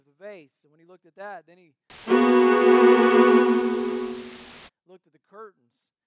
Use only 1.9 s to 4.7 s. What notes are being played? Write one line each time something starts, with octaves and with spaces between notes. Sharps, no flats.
A#3 B3 F#4 G#4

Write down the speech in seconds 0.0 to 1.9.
of the vase. And when he looked at that, then he